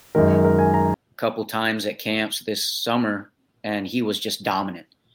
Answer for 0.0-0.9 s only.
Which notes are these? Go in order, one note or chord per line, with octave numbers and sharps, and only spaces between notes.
F#2 D#3 G#3 A#4
A#4
G#5
A#5